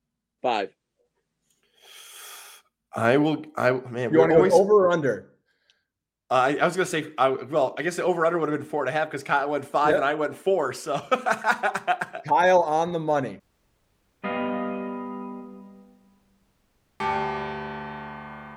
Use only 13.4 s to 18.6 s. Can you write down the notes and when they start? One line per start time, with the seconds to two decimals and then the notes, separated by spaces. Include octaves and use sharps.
14.24 G3 B3 D#5 F5
17.00 D2 G2 G4 A5 D6 C#7